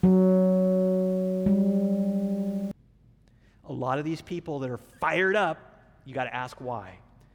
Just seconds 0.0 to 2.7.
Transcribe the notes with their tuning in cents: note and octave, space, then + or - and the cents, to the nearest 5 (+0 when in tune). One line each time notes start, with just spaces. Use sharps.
F#3 +10
G3 +25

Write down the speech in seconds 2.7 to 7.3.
A lot of these people that are fired up, you got to ask why.